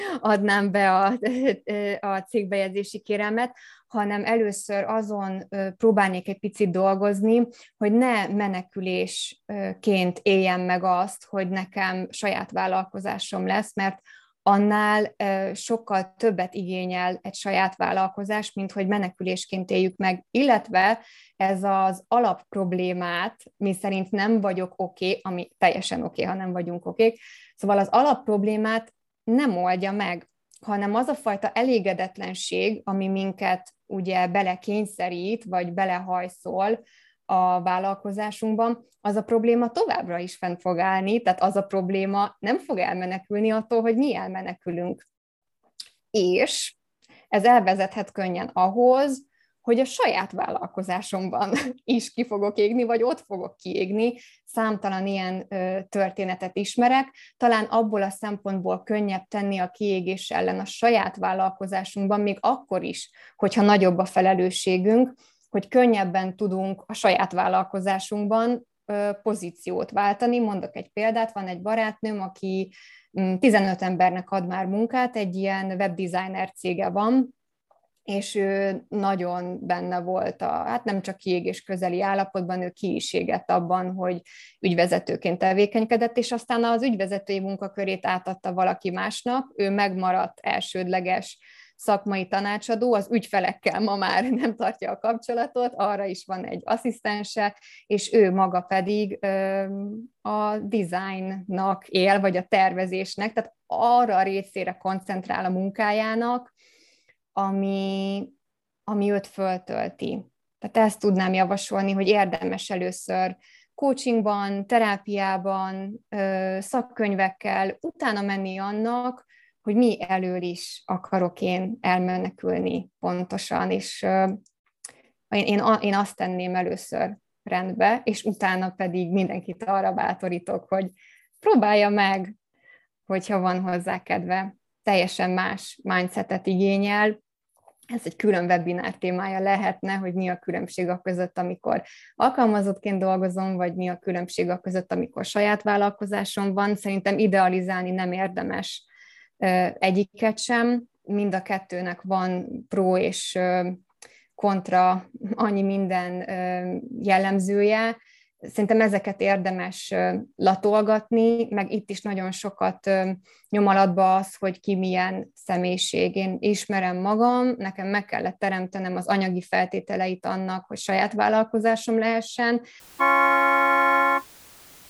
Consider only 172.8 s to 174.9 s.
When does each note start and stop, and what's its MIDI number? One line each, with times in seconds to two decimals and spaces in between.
173.00 174.17 61
173.00 174.17 65
173.00 174.17 85